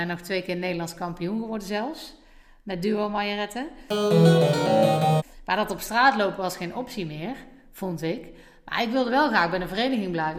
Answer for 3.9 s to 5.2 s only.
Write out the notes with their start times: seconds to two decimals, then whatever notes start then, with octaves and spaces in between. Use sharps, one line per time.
3.91 G#3
4.11 E3
4.25 F#4
4.41 D3
4.53 A#4
4.66 A2
4.83 D#3
5.02 D#3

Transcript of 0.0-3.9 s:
Nog twee keer Nederlands kampioen geworden zelfs. Met duo majoretten.